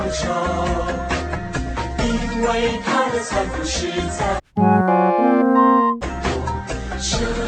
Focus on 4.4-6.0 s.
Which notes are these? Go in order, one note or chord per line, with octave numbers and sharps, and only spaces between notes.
G#2 F#3 G#3 G#5
F4 C5 D5 G#5
A#3 C4
A#5 C6